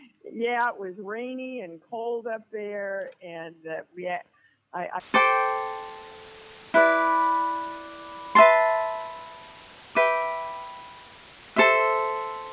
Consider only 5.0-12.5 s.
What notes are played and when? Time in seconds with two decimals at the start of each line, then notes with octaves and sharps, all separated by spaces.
5.14 A4 C5 G5 D6
6.74 E4 B4 D5
8.35 B4 E5 A5 C6
9.95 B4 E5 G5 D6
11.56 A4 C5 E5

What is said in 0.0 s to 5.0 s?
Yeah, it was rainy and cold up there, and uh, we. Had, I,